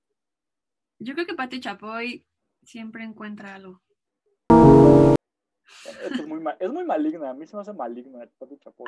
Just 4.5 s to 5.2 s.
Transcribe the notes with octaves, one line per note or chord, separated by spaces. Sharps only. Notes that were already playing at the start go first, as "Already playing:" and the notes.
Already playing: E3 A#3
C#3
D4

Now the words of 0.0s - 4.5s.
Yo creo que Pati Chapoy siempre encuentra algo.